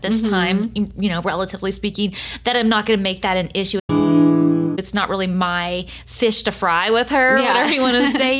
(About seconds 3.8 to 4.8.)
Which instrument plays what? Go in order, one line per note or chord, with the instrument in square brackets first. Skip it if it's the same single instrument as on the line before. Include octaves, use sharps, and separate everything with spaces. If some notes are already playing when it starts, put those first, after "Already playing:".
[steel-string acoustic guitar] A2 E3 G#3 [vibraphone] D4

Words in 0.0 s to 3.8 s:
this time. You know, relatively speaking, that I'm not gonna make that an issue.